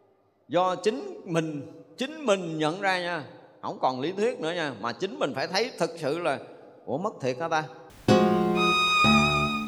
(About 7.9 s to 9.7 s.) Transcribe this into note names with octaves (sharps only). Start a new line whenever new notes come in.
F3 G#3 F#4
D#6
D2